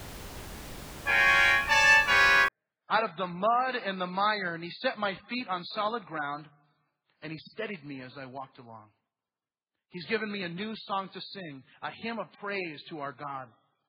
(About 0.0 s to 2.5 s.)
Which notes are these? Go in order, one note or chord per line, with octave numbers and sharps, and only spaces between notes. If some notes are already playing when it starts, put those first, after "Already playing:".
F4 F#4 A#4 C#5 G5 G#5
C#5 D5 G#5 A5
C4 F4 G4 B4 C#5 G#5